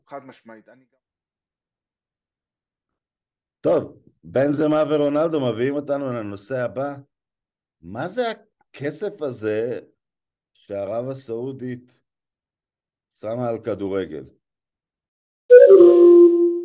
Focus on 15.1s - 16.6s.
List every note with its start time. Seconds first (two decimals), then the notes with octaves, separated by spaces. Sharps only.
15.50 B4
15.59 C#5
15.68 G4
15.77 F4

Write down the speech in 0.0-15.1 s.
חד משמעית. אני גם... טוב, בנזמה ורונלדו מביאים אותנו לנושא הבא. מה זה הכסף הזה שערב הסעודית שמה על כדורגל.